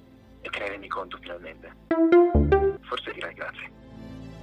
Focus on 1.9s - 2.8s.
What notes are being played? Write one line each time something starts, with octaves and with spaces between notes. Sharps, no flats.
E4
F4
D2
G4